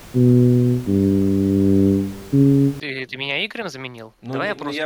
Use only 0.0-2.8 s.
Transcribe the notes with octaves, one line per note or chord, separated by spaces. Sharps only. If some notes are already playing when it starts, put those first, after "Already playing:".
B2
G2
C#3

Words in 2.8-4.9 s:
Ты, ты меня Игорем заменил? Ну, Давай я ну, просто я...